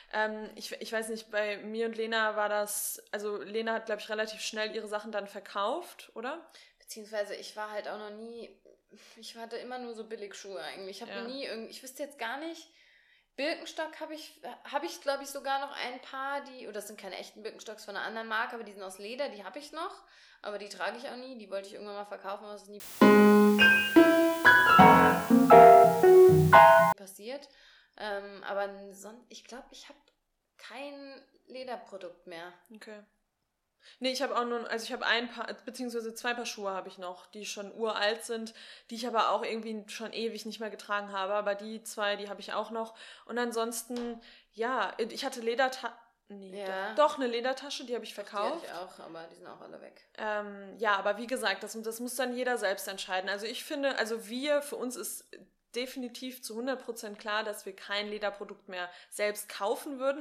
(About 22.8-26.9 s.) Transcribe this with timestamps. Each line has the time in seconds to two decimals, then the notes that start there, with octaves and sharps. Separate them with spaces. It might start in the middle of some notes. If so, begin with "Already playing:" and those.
23.01 G#3
23.59 G6 D#7 F7
23.96 E4
24.45 B5 F#6 G#6
24.66 E6 F6
24.78 F1 F2 F#5 A#5 C#6
25.30 A#3 C4
25.50 G4 A#4 E5 F5 G#5 E6
26.03 F#4
26.29 F#2 D#3
26.53 E5 G#5 A#5 C6 F#6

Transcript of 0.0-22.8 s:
Ähm, ich, ich weiß nicht, bei mir und Lena war das, also Lena hat, glaube ich, relativ schnell ihre Sachen dann verkauft, oder? Beziehungsweise ich war halt auch noch nie ich hatte immer nur so Billigschuhe eigentlich. Ich habe ja. nie irgendwie, ich wüsste jetzt gar nicht. Birkenstock habe ich, habe ich glaube ich sogar noch ein paar, die, oder das sind keine echten Birkenstocks von einer anderen Marke, aber die sind aus Leder, die habe ich noch, aber die trage ich auch nie, die wollte ich irgendwann mal verkaufen, es ist nie